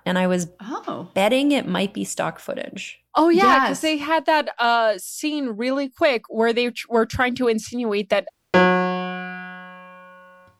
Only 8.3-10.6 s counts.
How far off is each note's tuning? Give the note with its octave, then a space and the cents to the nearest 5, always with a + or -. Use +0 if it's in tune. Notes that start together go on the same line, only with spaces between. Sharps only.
F#3 -30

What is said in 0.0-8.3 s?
And I was Oh. betting it might be stock footage. Oh yeah, because Yes. they had that uh, scene really quick where they tr- were trying to insinuate that